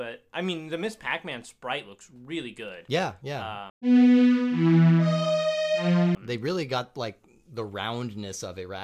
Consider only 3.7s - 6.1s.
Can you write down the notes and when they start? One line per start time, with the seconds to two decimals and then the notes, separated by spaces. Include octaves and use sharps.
3.81 B3
4.51 E3
4.97 D#5
5.73 F3